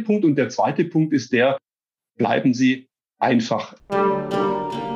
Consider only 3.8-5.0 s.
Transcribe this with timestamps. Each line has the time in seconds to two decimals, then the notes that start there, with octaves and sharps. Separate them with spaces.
3.91 D3 F#3 G3 A3
4.31 G3 A#3 D4 F#4 A#4
4.70 G3 A#3 D4